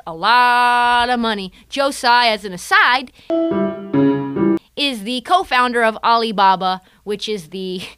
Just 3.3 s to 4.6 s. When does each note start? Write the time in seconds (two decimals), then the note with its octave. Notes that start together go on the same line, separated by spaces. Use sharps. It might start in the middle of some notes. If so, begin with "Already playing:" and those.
Already playing: E4
3.51 G3
3.94 C#3
4.36 E3 G3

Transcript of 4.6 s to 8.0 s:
is the co founder of Alibaba, which is the